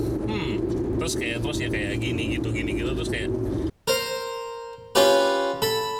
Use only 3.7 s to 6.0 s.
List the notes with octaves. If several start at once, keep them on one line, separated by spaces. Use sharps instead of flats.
A#4 C5
C#4 F4 G4 B4
A4 B5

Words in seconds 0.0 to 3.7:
hmm. Terus kayak terus ya kayak gini gitu gini gitu terus kayak